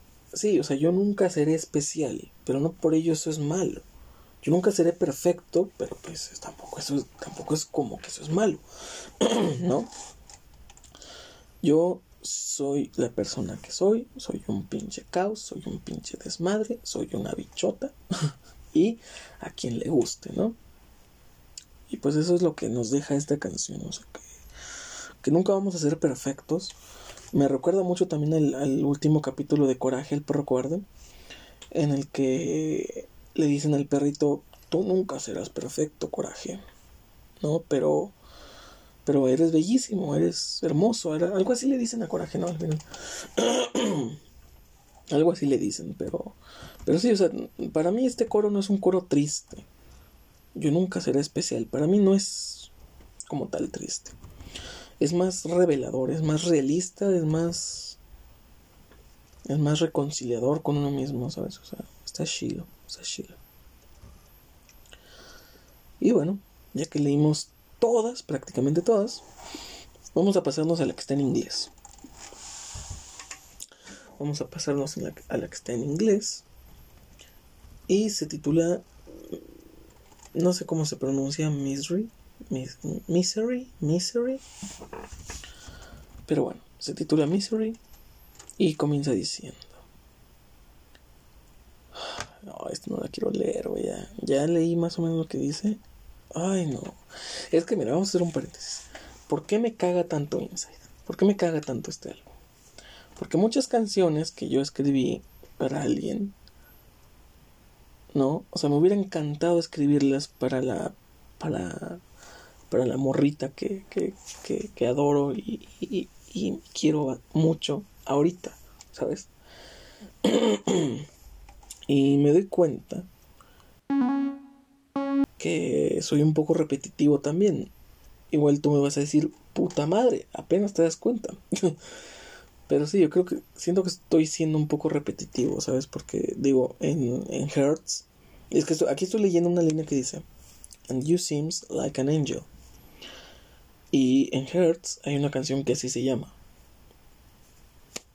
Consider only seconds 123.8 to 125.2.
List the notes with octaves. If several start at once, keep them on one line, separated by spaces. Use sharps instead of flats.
C#4
B3
C#4
C#4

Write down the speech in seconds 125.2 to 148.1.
soy un poco repetitivo también. Igual tú me vas a decir, puta madre, apenas te das cuenta. Pero sí, yo creo que siento que estoy siendo un poco repetitivo, ¿sabes? Porque digo, en, en Hertz, es que aquí estoy leyendo una línea que dice, And you seems like an angel. Y en Hertz hay una canción que así se llama.